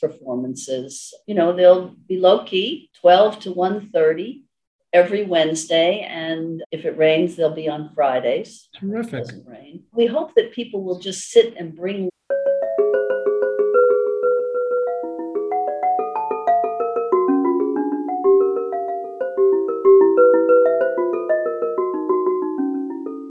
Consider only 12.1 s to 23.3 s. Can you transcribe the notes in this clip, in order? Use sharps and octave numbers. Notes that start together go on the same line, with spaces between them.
C#5
C#5
E5
G#4
C5
C5
G#4
C5
G#4
B4
G#4
G#4
B4
B4
B4
B4
F5
E4
E4
G#4
F#5
D5
F#5
A4
A5
A4
F5
A4
A#4
A#4
F#4
C#4
F4
G#4
D4
D4
F#5
G4
A#4
A#4
F5
F5
A4
C5
G4
E4
A#4
G4
E4
B4
E4
B4
E5
C5
F4
A4
D#5
A#4
A#4
F#4
D#4
F#4
F#4
D#4
C#4
C#4
E4
A4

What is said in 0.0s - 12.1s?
performances. You know, they'll be low key, 12 to 1:30 every Wednesday. And if it rains, they'll be on Fridays. Terrific. It doesn't rain. We hope that people will just sit and bring